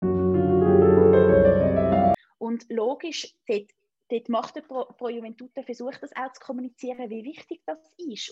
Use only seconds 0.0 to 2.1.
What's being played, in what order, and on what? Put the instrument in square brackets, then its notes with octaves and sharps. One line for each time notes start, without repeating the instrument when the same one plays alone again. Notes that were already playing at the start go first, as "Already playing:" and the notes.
[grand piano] F#2 F#4
F#4
D3 F4
F#4
G#4
F#2 G4
A4
F3 B4
C5
C2 C#5
D5
C3 D#5
E5
G3 F5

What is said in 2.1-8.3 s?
Und logisch, dort, dort macht der Pro, Pro Juventute versucht das auch zu kommunizieren, wie wichtig das ist.